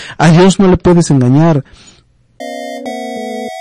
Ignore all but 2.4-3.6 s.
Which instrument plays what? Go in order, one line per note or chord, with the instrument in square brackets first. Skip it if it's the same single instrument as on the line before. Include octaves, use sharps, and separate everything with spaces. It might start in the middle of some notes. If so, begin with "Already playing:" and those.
Already playing: [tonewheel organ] B3 C#4 [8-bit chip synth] D#5 F5
[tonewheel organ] A#3 C4 [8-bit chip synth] E5 F#5
[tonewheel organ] A3 B3